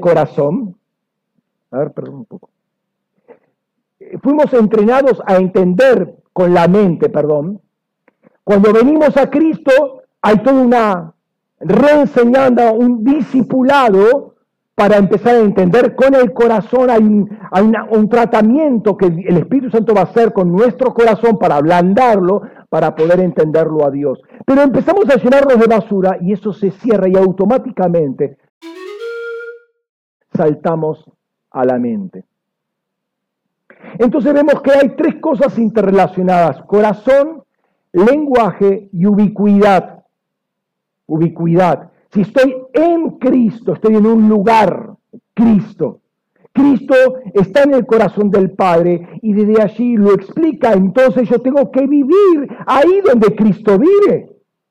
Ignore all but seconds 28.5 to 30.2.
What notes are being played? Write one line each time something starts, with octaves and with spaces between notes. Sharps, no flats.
E4
F#4
G#4
A#4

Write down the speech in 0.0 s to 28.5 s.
corazón. A ver, perdón un poco. Fuimos entrenados a entender con la mente, perdón. Cuando venimos a Cristo hay toda una reenseñando un discipulado para empezar a entender con el corazón, hay, un, tratamiento que el Espíritu Santo va a hacer con nuestro corazón para ablandarlo, para poder entenderlo a Dios. Pero empezamos a llenarnos de basura y eso se cierra y automáticamente